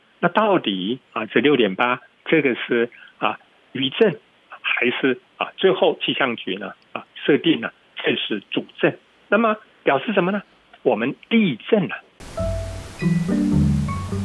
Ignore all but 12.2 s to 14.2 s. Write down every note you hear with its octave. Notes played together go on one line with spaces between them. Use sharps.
G#1 F#2 E5
E3 F#3 B6 D#7
G3 A#3 B3 D4
D#2 D3 F#3 G#3
F#2 C#6
G2 G3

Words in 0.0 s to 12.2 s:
那到底啊，这六点八这个是啊余震，还是啊最后气象局呢啊设定了这是主震？那么表示什么呢？我们地震啊